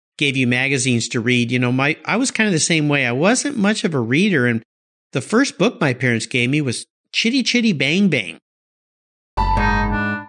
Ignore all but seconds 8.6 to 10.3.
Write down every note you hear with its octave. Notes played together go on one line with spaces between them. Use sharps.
F#1 A5 B5
G#2 D#4
D4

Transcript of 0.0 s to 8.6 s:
gave you magazines to read. You know, my I was kind of the same way. I wasn't much of a reader, and the first book my parents gave me was Chitty Chitty Bang Bang.